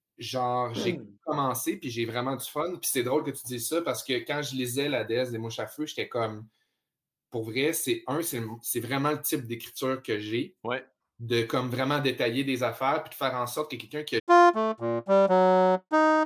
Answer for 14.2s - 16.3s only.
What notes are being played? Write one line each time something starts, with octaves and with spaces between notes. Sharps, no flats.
F4
A3
A#2
G3
F#3
D#4